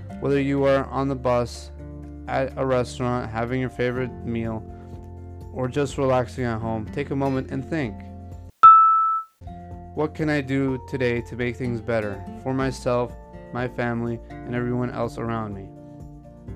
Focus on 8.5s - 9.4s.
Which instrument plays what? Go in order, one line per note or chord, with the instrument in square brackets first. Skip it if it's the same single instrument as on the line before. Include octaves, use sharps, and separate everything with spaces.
[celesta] E6